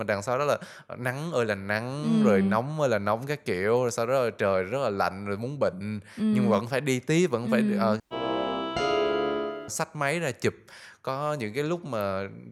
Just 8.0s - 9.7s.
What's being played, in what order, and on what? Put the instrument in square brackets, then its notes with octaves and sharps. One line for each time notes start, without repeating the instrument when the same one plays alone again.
[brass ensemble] C2 [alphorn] A#2 [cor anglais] E4
[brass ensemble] D2 [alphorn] F4 [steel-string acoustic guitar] G#4 D5 F5